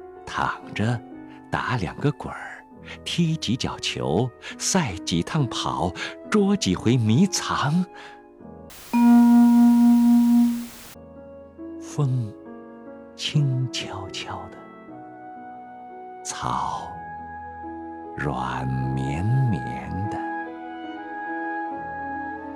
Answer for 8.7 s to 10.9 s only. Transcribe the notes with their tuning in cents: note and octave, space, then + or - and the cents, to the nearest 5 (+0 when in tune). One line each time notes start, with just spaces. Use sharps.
A#3 +35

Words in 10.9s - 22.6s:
风轻悄悄的，草软绵绵